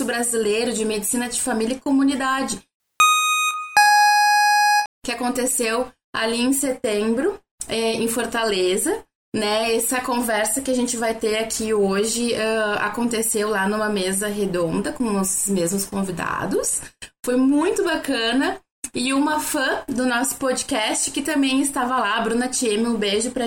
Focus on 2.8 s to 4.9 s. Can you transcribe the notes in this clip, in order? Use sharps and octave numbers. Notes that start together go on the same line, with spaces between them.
D#6
G#5